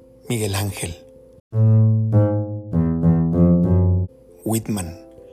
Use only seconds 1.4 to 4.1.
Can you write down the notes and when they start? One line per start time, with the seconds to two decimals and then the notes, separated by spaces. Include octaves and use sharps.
1.53 A2
2.12 G#2
2.73 E2
3.03 E2
3.33 F2
3.63 F#2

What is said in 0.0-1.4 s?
Miguel Ángel,